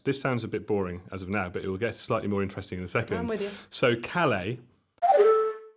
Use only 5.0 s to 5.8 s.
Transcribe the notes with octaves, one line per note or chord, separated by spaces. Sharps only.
F5
G5
D5
G#4
A4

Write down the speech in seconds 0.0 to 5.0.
This sounds a bit boring as of now, but it will get slightly more interesting in a second. I'm with you. So Calais,